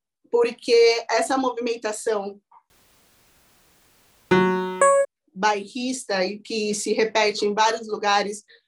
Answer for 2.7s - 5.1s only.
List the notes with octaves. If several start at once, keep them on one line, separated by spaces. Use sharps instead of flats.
F#3
C#5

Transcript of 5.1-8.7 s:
bairrista e que se repete em vários lugares,